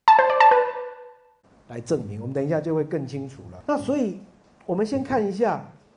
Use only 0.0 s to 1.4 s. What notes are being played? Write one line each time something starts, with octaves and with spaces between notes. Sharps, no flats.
A5
C5
D5
A5
B4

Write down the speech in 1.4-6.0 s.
来证明。我们等一下就会更清楚了。那所以，我们先看一下